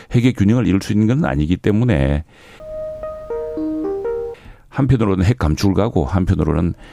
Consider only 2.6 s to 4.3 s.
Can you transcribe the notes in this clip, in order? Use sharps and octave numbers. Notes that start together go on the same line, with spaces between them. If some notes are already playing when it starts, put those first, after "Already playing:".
Already playing: D#5
D#5
A#4
D#4
G4
A#4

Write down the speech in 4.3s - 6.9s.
한편으로는 핵 감축을 가고 한편으로는